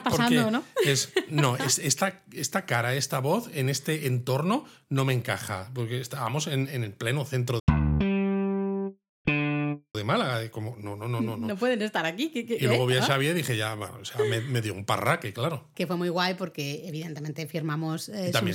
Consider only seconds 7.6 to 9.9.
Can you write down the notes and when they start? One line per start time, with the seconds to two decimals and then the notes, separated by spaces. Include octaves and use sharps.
7.68 D2
8.00 G3
9.27 D3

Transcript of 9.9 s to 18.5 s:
de Málaga y como no no no no, no. No pueden estar aquí. ¿qué- qué- y luego vi a ¿Ah? Xavier y dije ya bueno, o sea, me, me dio un parraque claro que fue muy guay porque evidentemente firmamos eh, Y también